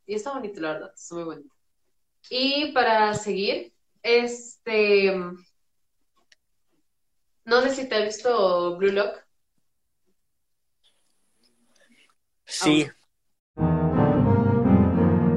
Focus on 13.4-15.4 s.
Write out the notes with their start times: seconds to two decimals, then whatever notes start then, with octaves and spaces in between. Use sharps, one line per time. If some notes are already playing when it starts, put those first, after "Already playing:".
13.58 E2 D#3
13.91 A#2 D3 D#3 F#3 B3 C4
14.20 G1 G#2 C3 A#3
14.61 F2 A2 G3 G#3 B3 C4
14.92 F#2 A2 D#3 F3 A#3